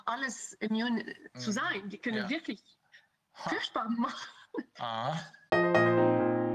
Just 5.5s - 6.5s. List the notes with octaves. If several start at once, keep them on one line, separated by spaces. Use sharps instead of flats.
F3 D#5
C5
A#2 D#5
C5
C4 D#4
A#2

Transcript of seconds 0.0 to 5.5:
alles immun mhm. zu sein. Die können ja. wirklich furchtbar machen. Ah.